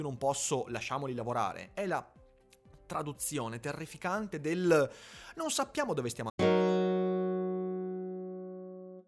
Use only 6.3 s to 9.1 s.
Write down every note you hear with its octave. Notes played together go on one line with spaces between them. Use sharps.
F#3 D#4 A#4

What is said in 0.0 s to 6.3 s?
non posso, lasciamoli lavorare, è la traduzione terrificante del non sappiamo dove stiamo